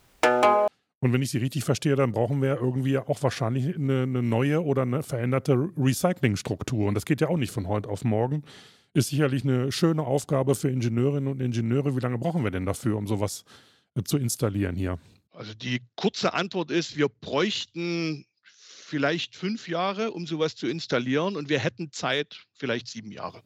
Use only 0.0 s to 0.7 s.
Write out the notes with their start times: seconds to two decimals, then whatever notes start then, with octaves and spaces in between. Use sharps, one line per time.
0.23 B2
0.43 G#3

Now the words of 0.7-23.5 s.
Und wenn ich Sie richtig verstehe, dann brauchen wir irgendwie auch wahrscheinlich eine, eine neue oder eine veränderte Recyclingstruktur. Und das geht ja auch nicht von heute auf morgen. Ist sicherlich eine schöne Aufgabe für Ingenieurinnen und Ingenieure. Wie lange brauchen wir denn dafür, um sowas äh, zu installieren hier? Also die kurze Antwort ist, wir bräuchten vielleicht fünf Jahre, um sowas zu installieren und wir hätten Zeit vielleicht sieben Jahre.